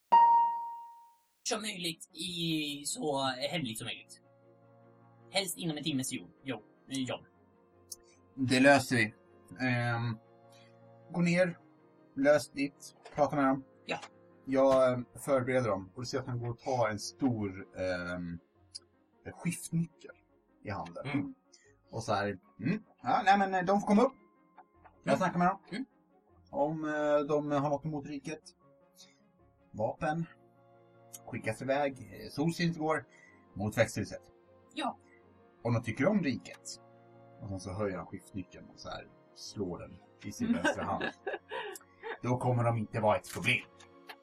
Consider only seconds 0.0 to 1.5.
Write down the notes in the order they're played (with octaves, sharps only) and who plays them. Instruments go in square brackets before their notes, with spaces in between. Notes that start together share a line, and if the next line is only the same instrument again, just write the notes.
[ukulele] A#5